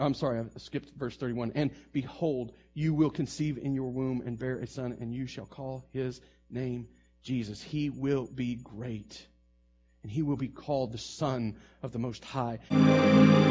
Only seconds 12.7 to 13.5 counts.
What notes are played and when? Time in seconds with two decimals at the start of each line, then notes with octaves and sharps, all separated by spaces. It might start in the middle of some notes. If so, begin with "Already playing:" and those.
Already playing: G2 D#3 G#3 C4 D6
12.99 D6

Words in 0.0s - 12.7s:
I'm sorry, I skipped verse 31. And behold, you will conceive in your womb and bear a son, and you shall call his name Jesus. He will be great and he will be called the Son of the Most High.